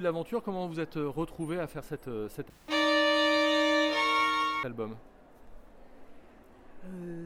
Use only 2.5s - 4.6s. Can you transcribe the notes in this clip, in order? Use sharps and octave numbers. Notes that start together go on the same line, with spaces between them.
D#4 D5
A#4 C#6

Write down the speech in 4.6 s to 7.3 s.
album? Euh,